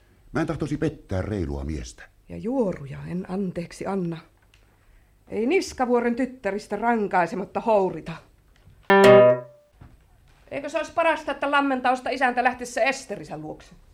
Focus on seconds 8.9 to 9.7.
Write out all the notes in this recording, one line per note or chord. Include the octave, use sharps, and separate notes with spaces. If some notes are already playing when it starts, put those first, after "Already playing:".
Already playing: G3
B2